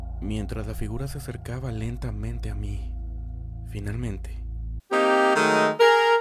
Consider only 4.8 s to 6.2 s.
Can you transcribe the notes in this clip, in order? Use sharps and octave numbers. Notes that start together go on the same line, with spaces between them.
A#3 C4 D#4 G4
D#3 F#3 G#3 A3 D#4
G#4 A#4